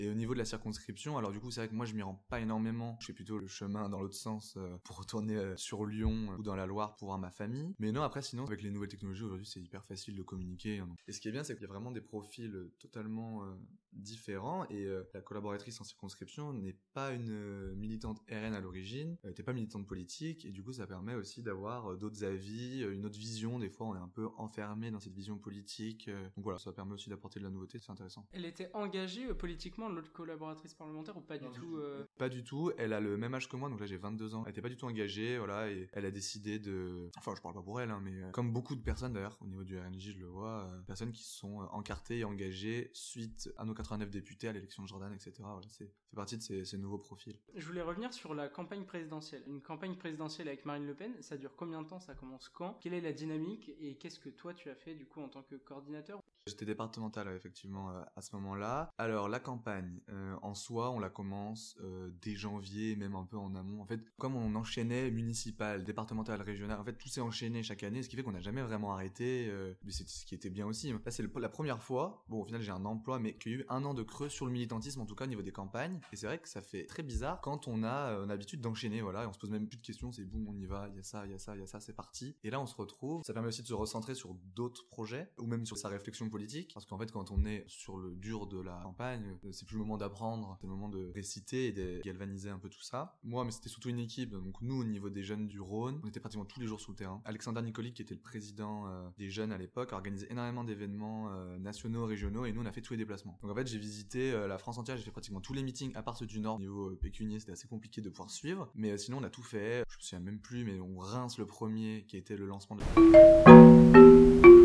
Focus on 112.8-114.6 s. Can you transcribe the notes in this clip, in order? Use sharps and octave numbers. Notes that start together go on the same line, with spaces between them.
E4
D#5
E3 A#3 F#4 B4 A#5
B3 G4
F4